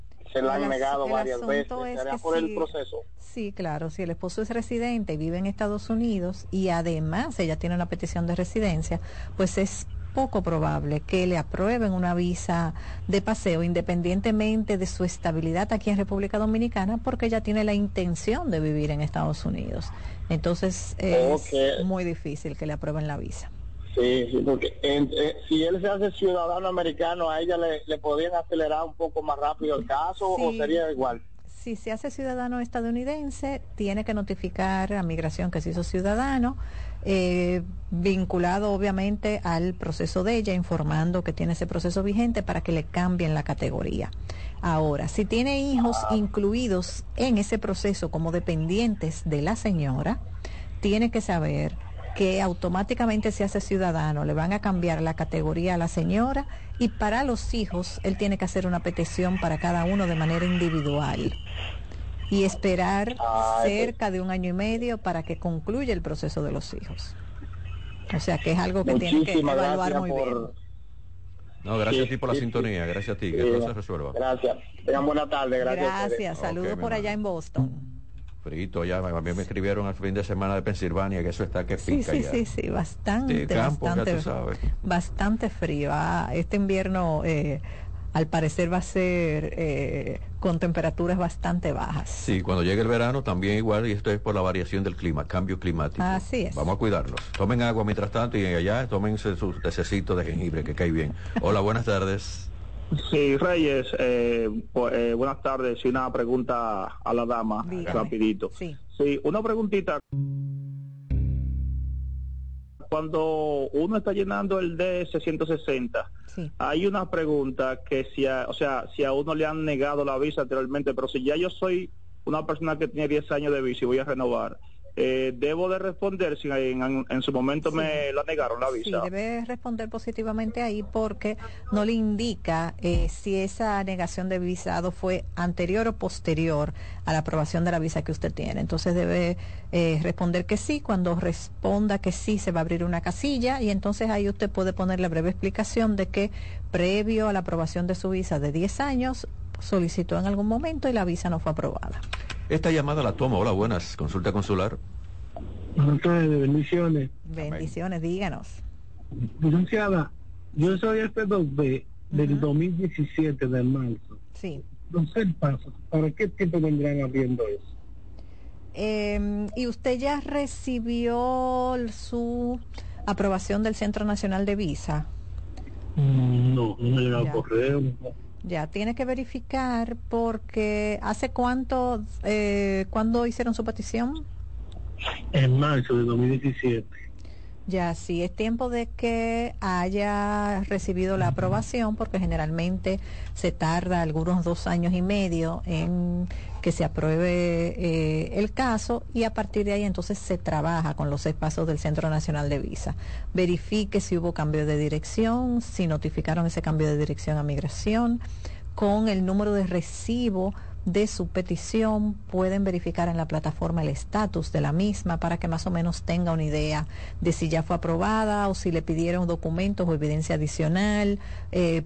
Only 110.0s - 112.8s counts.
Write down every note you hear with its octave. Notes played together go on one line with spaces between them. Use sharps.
C#3
C2 G2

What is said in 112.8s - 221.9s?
Cuando uno está llenando el D660, sí. hay una pregunta que si a, o sea, si a uno le han negado la visa anteriormente, pero si ya yo soy una persona que tiene 10 años de visa y voy a renovar, eh, debo de responder si en, en, su momento me la negaron la visa. Sí, debe responder positivamente ahí porque no le indica eh, si esa negación de visado fue anterior o posterior a la aprobación de la visa que usted tiene. Entonces debe eh, responder que sí. Cuando responda que sí, se va a abrir una casilla y entonces ahí usted puede poner la breve explicación de que previo a la aprobación de su visa de 10 años solicitó en algún momento y la visa no fue aprobada. Esta llamada la tomo. Hola, buenas. Consulta consular. Buenas tardes, bendiciones. Bendiciones, díganos. Licenciada, yo soy este 2B del 2017 de marzo. Sí. No sé el paso. ¿Para qué tiempo vendrán abriendo eso? Eh, ¿Y usted ya recibió su aprobación del Centro Nacional de Visa? Mm, no, no me ha llegado correo. Ya, tiene que verificar porque ¿hace cuánto, eh, cuándo hicieron su petición? En marzo de 2017. Ya, sí, es tiempo de que haya recibido la aprobación, porque generalmente se tarda algunos dos años y medio en que se apruebe eh, el caso y a partir de ahí entonces se trabaja con los seis pasos del Centro Nacional de Visa. Verifique si hubo cambio de dirección, si notificaron ese cambio de dirección a migración, con el número de recibo de su petición, pueden verificar en la plataforma el estatus de la misma para que más o menos tenga una idea de si ya fue aprobada o si le pidieron documentos o evidencia adicional, eh,